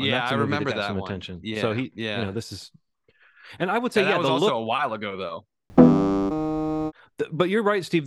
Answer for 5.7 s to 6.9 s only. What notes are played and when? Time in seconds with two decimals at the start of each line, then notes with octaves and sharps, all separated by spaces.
5.77 G2 E3 G#3 B3 E4
6.30 D#3